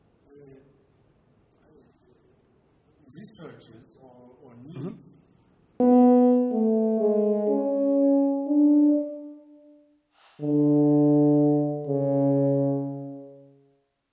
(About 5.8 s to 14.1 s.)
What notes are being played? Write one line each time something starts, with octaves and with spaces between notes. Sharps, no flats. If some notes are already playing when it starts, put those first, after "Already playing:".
Already playing: B3
A3
G#3
C#4
D4
D3
C#3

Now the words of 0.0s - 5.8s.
uh, researches or, or needs,